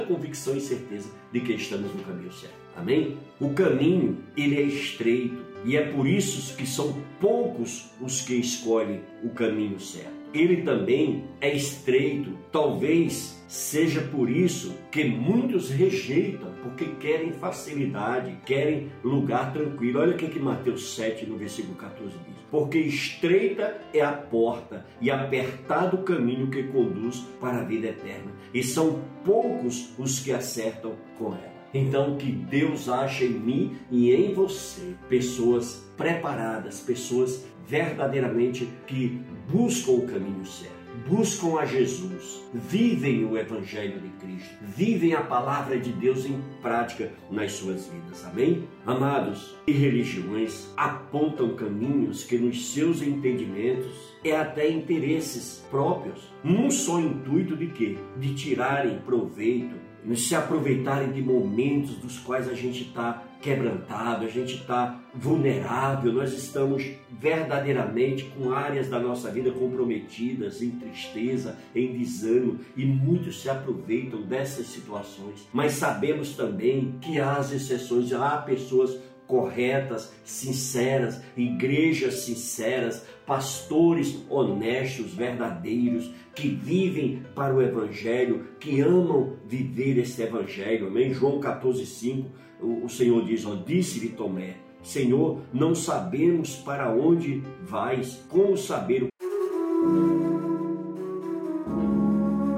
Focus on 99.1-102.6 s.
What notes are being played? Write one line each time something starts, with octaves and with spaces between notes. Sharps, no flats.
F#4
G#4
F#4
E4
D#3 F#3 C#4
F#4
E4
D#4
C#2 C#3 E3 A#3 C#4 D#4